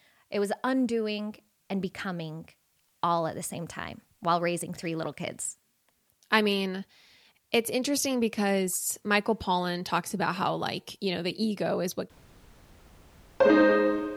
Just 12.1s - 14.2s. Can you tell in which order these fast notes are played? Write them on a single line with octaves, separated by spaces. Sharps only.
C5 G#3 D#4